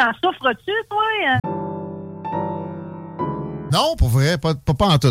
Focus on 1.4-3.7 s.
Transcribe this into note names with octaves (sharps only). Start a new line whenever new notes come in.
G1 G2 E3 G3 A5
A5
G1 G2 E3 G3 A#5
D2 C#3 E3 G#3 B5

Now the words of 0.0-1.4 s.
En souffres-tu, toi?